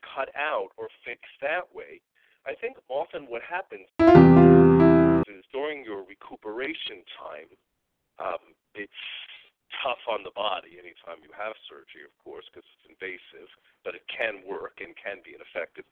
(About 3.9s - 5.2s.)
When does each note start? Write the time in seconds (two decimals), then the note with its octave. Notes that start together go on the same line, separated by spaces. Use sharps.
3.99 E4
4.07 F4
4.15 E2 C3 G3 G4
4.36 F4
4.80 E4